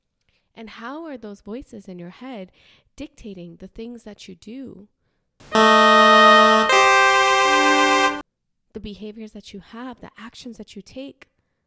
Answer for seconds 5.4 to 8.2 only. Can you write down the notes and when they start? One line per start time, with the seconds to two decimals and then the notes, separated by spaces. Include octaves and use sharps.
5.55 A3 D#5
6.69 G4 C5
7.45 D4